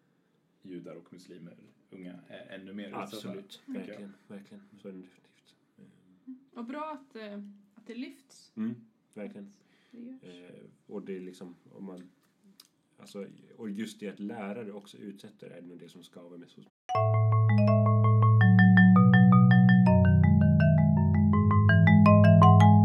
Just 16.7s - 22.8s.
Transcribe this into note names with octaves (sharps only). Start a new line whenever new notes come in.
F#5
A2 E5
A2
A2
G#3
D#5
A2 E5
A2
A2
A2
F#3
F#3
F#3
B2
F#3
B2
F#3
F#3
F#2 D#5
D#3
G#3
D#3
D#3 E5
G#3
F#2
G#3
G#2
G#2
E3
G#3
G#2 D#5
E3 E5
G#2 F#5
G#3 G#5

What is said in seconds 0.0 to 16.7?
judar och muslimer, unga, är ännu mer utsatta. Absolut, verkligen, verkligen. Så är det definitivt. Och bra att, eh, att det lyfts. Mm, verkligen. Det. Eh, och det är liksom, om man... Alltså, och just det att lärare också utsätter är nog det som skaver mest hos